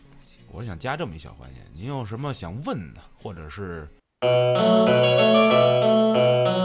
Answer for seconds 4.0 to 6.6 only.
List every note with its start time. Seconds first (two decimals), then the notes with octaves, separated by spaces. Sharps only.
4.23 B2
4.55 F#3 A3
4.87 B2 B4
5.03 C#5
5.18 A3 C#5
5.34 D5
5.50 B2 E5
5.82 A3
6.15 B2
6.46 F#3